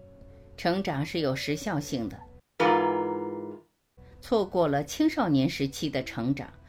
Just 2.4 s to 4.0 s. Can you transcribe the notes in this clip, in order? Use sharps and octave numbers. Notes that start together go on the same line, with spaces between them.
G#2 E3 F4 A#4 B4